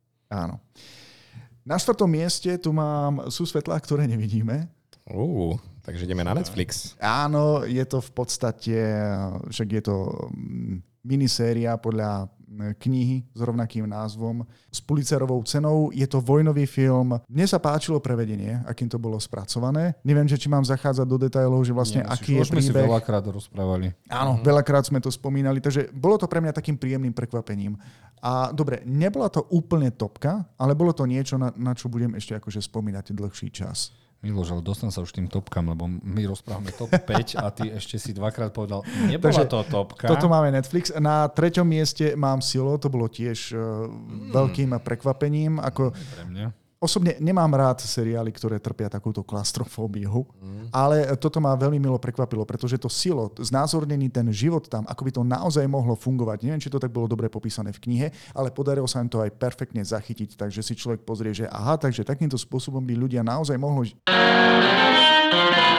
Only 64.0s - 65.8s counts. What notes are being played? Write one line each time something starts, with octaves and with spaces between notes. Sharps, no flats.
F#3 A#3
C3 G3
C4 A4
D#4
F3
F4 B4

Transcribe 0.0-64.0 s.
Áno. Na štvrtom mieste tu mám Sú svetlá, ktoré nevidíme. Uh, takže ideme na Netflix. Áno, je to v podstate, však je to mm, miniséria podľa knihy s rovnakým názvom s Pulitzerovou cenou. Je to vojnový film. Mne sa páčilo prevedenie, akým to bolo spracované. Neviem, že či mám zachádzať do detailov, že vlastne Nie, aký je už sme si príbeh. veľakrát rozprávali. Áno, veľakrát sme to spomínali, takže bolo to pre mňa takým príjemným prekvapením. A dobre, nebola to úplne topka, ale bolo to niečo, na, na čo budem ešte akože spomínať dlhší čas. Miloš, ale dostan sa už tým topkám, lebo my rozprávame top 5 a ty ešte si dvakrát povedal, nebola Takže to topka. Toto máme Netflix. Na treťom mieste mám Silo, to bolo tiež uh, veľkým prekvapením. Ako, Pre mňa. Osobne nemám rád seriály, ktoré trpia takúto klaustrofóbiou, ale toto ma veľmi milo prekvapilo, pretože to Silo, znázornený ten život tam, ako by to naozaj mohlo fungovať. Neviem, či to tak bolo dobre popísané v knihe, ale podarilo sa im to aj perfektne zachytiť, takže si človek pozrie, že aha, takže takýmto spôsobom by ľudia naozaj mohli,